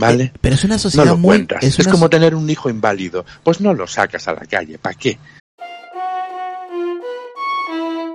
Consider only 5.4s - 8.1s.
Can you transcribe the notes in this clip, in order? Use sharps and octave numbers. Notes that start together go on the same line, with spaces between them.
F5
F#4
F#4
F4
B4
C#6
E4